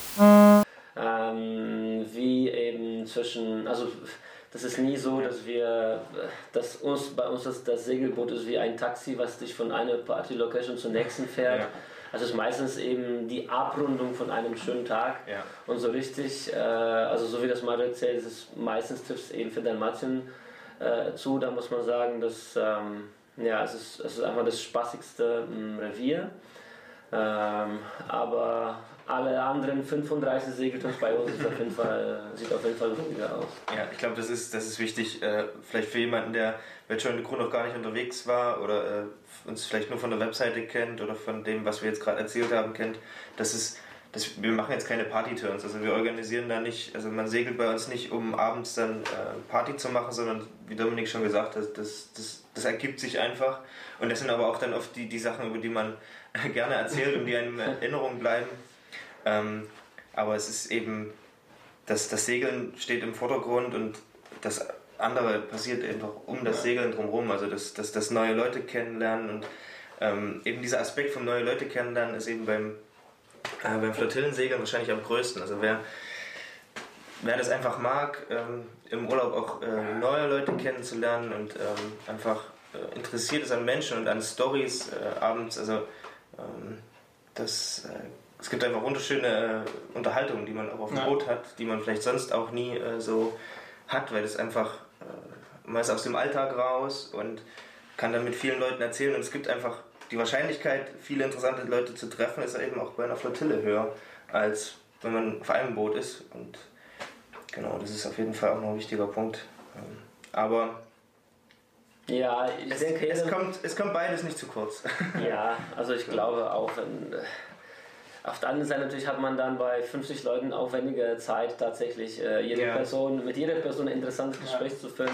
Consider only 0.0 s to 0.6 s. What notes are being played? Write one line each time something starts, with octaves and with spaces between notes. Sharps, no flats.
G#3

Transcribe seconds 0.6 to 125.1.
ähm, wie eben zwischen, also das ist nie so, dass wir, dass uns, bei uns das, das Segelboot ist wie ein Taxi, was dich von einer Party-Location zur nächsten fährt. Ja. Also es ist meistens eben die Abrundung von einem schönen Tag. Ja. Und so richtig, äh, also so wie das Mario erzählt, ist es meistens trifft es eben für Dalmatien äh, zu. Da muss man sagen, dass ähm, ja, es ist, es ist einfach das spaßigste ähm, Revier. Ähm, aber alle anderen 35 Segeltons bei uns auf jeden Fall, sieht auf jeden Fall ruhiger aus. Ja, ich glaube, das ist, das ist wichtig, äh, vielleicht für jemanden, der Join the Crew noch gar nicht unterwegs war oder äh, uns vielleicht nur von der Webseite kennt oder von dem, was wir jetzt gerade erzählt haben, kennt, dass es das, wir machen jetzt keine Party-Turns, also wir organisieren da nicht, also man segelt bei uns nicht, um abends dann äh, Party zu machen, sondern wie Dominik schon gesagt hat, das, das, das ergibt sich einfach und das sind aber auch dann oft die, die Sachen, über die man gerne erzählt und die einem in Erinnerung bleiben. Ähm, aber es ist eben, das, das Segeln steht im Vordergrund und das andere passiert einfach um das Segeln drumherum, also das, das, das neue Leute kennenlernen und ähm, eben dieser Aspekt vom neue Leute kennenlernen ist eben beim, äh, beim Flottillensegeln wahrscheinlich am größten. Also wer, wer das einfach mag, ähm, im Urlaub auch äh, neue Leute kennenzulernen und ähm, einfach äh, interessiert ist an Menschen und an Stories äh, abends, also ähm, das äh, es gibt einfach wunderschöne äh, Unterhaltungen, die man auch auf dem ja. Boot hat, die man vielleicht sonst auch nie äh, so hat, weil es einfach, äh, man ist aus dem Alltag raus und kann dann mit vielen Leuten erzählen und es gibt einfach die Wahrscheinlichkeit, viele interessante Leute zu treffen, ist eben auch bei einer Flottille höher, als wenn man auf einem Boot ist und genau, das ist auf jeden Fall auch noch ein wichtiger Punkt. Ähm, aber ja, ich es, denke, es kommt, es kommt beides nicht zu kurz. Ja, also ich glaube auch, wenn auf der anderen Seite natürlich hat man dann bei 50 Leuten aufwendige Zeit, tatsächlich äh, jede ja. Person, mit jeder Person ein interessantes Gespräch ja, zu führen.